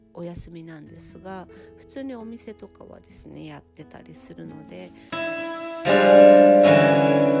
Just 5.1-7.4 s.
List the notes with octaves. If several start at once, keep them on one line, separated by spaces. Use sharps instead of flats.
E4
F3 G3 G#3 D4
D3 E3 F#3 C#4 E4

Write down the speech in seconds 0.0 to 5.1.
お休みなんですが普通にお店とかはですねやってたりするので、